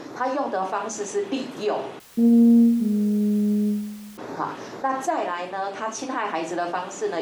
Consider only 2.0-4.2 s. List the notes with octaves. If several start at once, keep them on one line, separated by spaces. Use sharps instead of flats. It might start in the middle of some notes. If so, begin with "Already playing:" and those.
A#3
G#3